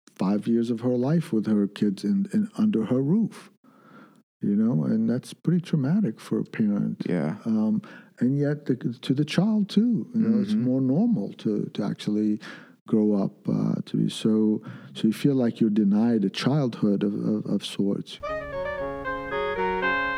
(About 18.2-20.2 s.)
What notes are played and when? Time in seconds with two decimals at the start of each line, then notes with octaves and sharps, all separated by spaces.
18.22 D5
18.27 C#3 D#5
18.40 D5
18.52 F#3 C#5
18.66 D5
18.78 C#3 C#5
19.04 C#3 C5
19.30 F#3 G#4
19.56 F#3 A#4
19.82 C#3 C5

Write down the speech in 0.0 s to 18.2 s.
five years of her life with her kids in, in under her roof. You know, and that's pretty traumatic for a parent yeah. um, and yet the, to the child too. You know, it's Mm-hmm. more normal to to actually grow up uh, to be so. So you feel like you're denied a childhood of, of, of sorts.